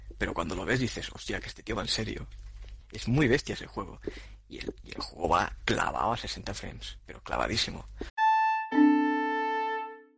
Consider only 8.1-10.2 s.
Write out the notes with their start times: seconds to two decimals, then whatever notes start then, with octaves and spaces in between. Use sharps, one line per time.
8.18 A5
8.72 C4 D4 A4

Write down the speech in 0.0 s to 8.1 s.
Pero cuando lo ves dices, hostia, que este tío va en serio. Es muy bestia ese juego. Y el, y el juego va clavado a 60 frames, pero clavadísimo.